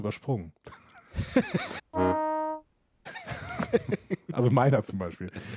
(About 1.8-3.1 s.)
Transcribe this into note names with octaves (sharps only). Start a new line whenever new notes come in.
F#2 D#4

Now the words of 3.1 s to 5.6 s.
also meiner zum Beispiel.